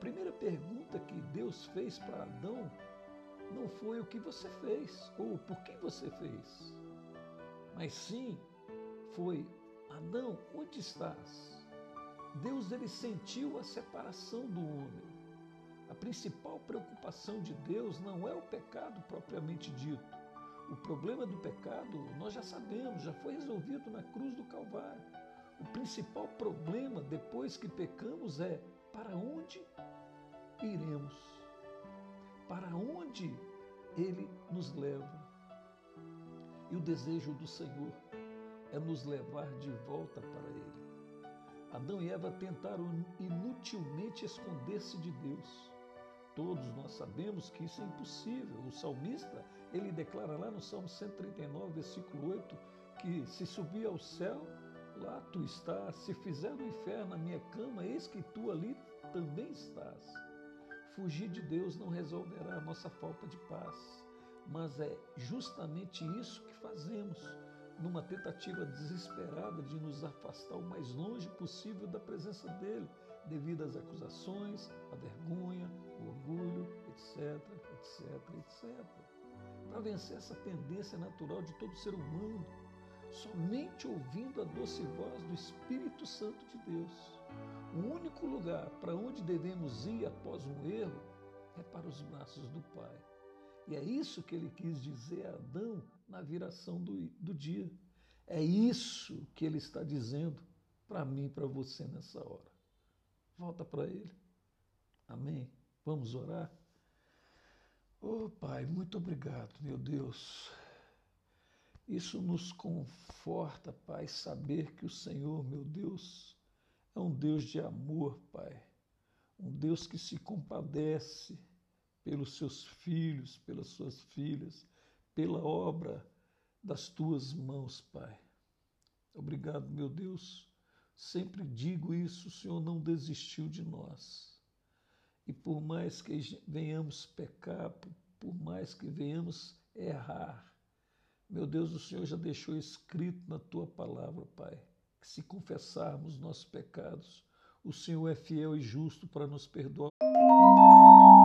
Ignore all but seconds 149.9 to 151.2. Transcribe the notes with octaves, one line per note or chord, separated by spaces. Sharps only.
C4 D#5
F5
C4
A#5
G3 B5
C4 A5
A5
G3
A#5
G3 G#5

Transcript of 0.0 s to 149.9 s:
primeira pergunta que Deus fez para Adão não foi o que você fez ou por que você fez, mas sim foi Adão, onde estás? Deus ele sentiu a separação do homem. A principal preocupação de Deus não é o pecado propriamente dito. O problema do pecado nós já sabemos, já foi resolvido na cruz do Calvário. O principal problema depois que pecamos é para onde iremos? Para onde Ele nos leva? E o desejo do Senhor é nos levar de volta para Ele. Adão e Eva tentaram inutilmente esconder-se de Deus. Todos nós sabemos que isso é impossível. O salmista, ele declara lá no Salmo 139, versículo 8, que se subir ao céu, lá tu estás. Se fizer no inferno a minha cama, eis que tu ali também estás. Fugir de Deus não resolverá a nossa falta de paz, mas é justamente isso que fazemos numa tentativa desesperada de nos afastar o mais longe possível da presença dele, devido às acusações, à vergonha, o orgulho, etc, etc, etc. Para vencer essa tendência natural de todo ser humano, somente ouvindo a doce voz do Espírito Santo de Deus. O único lugar para onde devemos ir após um erro é para os braços do Pai. E é isso que ele quis dizer a Adão na viração do, do dia. É isso que ele está dizendo para mim e para você nessa hora. Volta para ele. Amém? Vamos orar? Oh, Pai, muito obrigado, meu Deus. Isso nos conforta, Pai, saber que o Senhor, meu Deus, é um Deus de amor, Pai. Um Deus que se compadece pelos seus filhos, pelas suas filhas, pela obra das tuas mãos, Pai. Obrigado, meu Deus. Sempre digo isso, o Senhor não desistiu de nós. E por mais que venhamos pecar, por mais que venhamos errar, meu Deus, o Senhor já deixou escrito na tua palavra, Pai, que se confessarmos nossos pecados, o Senhor é fiel e justo para nos perdoar